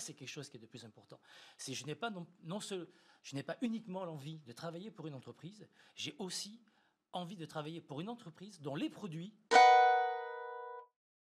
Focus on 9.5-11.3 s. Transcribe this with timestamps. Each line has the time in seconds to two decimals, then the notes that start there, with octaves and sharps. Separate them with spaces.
9.51 A#4 B4 D#5 F#5